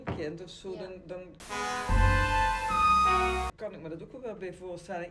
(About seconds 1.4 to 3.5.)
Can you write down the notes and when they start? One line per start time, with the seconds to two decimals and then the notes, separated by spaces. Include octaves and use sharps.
1.50 G#3 B3 B4
1.89 F#1 D4 B4 C5 A5
2.24 D#1
2.70 C2 D#6
3.05 A#3 F#4